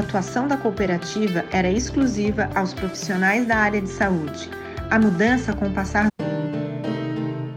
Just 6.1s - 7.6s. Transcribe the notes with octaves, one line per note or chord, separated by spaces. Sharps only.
C3 D#3 G3 A#3 D4
C3 D#3 A3
C3 D#3 A3 C4 D#4
C3 D#3 A3